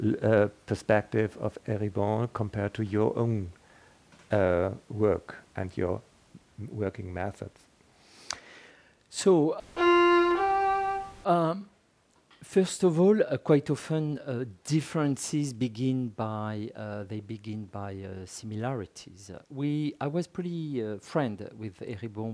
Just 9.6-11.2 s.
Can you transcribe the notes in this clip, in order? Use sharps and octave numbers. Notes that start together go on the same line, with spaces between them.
F4
G4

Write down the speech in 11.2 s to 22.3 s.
um, first of all, uh, quite often uh, differences begin by uh, they begin by uh, similarities. Uh, we I was pretty uh, friend with Eribon